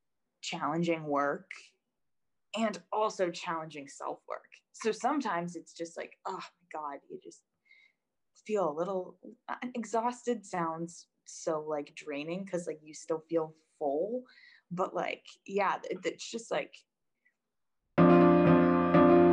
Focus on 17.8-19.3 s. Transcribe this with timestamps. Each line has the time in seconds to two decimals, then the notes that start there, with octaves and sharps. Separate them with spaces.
17.98 F2 F3 D4
18.09 F4
18.21 D4
18.45 F2 F3
18.94 F2 F3 D4
19.10 F4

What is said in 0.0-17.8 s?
challenging work and also challenging self work so sometimes it's just like oh my god you just feel a little exhausted sounds so like draining because like you still feel full. But like yeah it, it's just like